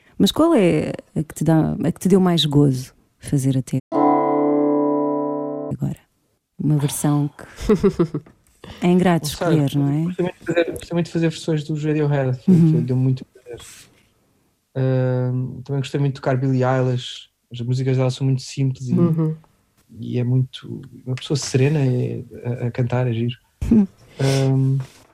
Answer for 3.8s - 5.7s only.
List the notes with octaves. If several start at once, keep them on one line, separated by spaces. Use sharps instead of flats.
D3 C4 E4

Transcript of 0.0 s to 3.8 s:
Mas qual é a que te, dá, a que te deu mais gozo fazer até